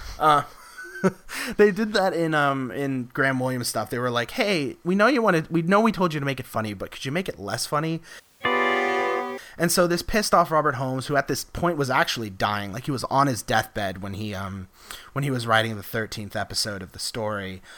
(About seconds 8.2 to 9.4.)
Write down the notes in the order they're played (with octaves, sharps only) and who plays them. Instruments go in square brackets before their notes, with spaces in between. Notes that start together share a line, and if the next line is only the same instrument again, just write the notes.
[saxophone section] B3 [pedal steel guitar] F4 G#4 D5 [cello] G4 C#5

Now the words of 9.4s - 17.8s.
And so this pissed off Robert Holmes, who at this point was actually dying, like he was on his deathbed when he um when he was writing the thirteenth episode of the story,